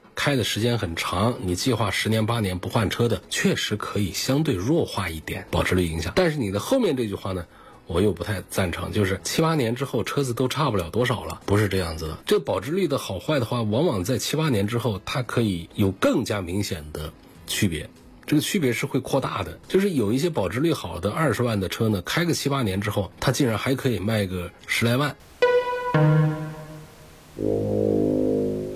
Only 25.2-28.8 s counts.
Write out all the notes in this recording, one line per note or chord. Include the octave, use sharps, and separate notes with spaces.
B4
D#3
G#1